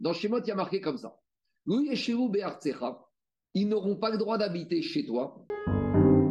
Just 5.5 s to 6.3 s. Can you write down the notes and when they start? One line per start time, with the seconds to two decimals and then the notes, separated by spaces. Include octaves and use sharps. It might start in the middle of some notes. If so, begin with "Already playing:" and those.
Already playing: G#4
5.67 G1
5.94 G2 D#3 G3 C4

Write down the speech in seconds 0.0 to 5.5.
Dans Shemot, il y a marqué comme ça. Ils n'auront pas le droit d'habiter chez toi.